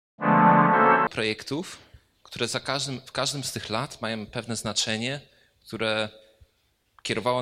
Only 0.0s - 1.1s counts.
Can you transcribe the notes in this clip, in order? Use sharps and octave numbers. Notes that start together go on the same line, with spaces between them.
D3 F3 G#3 A3 B3 D4
A#3 C#4 F#4 A4 C5 E5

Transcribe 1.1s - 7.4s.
projektów, które za każdym, w każdym z tych lat mają pewne znaczenie, które kierowało